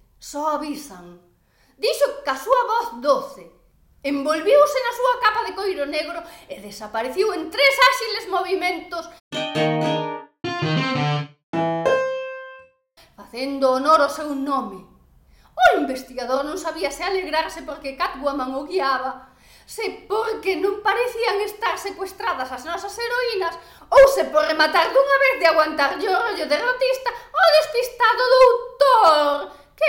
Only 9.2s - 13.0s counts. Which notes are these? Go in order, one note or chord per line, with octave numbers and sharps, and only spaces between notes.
D4 D#5 G5
D#3 A#3 D#5 C#6
D4 G#4 A#4 B4
F4
D#3
C4
D3
E3
C5